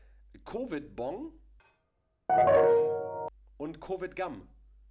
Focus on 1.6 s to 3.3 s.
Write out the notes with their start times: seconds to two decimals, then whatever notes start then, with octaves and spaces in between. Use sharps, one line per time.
2.29 F#5
2.38 D#5
2.47 C#5
2.56 A#4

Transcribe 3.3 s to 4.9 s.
und Covid-Gum.